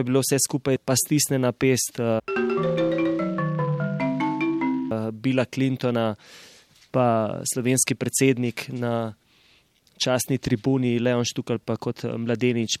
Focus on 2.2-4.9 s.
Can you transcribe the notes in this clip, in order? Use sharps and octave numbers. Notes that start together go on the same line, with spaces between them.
G4
A#3 F#4
G4
E3
C5
E4 C5
C#5
E4
C#5
F#3 D5
D#3
D3
G3
C4 E5
D#4 A5
E4
C4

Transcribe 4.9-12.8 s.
Bila Clintona, pa slovenski predsednik na častni tribuni Leon Štukal pa kot eh, mladenič